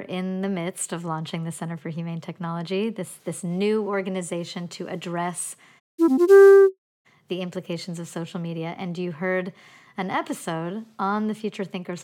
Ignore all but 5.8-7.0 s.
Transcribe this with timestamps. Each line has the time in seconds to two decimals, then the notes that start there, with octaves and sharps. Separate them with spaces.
5.99 E4
6.09 C4
6.19 F4
6.28 G4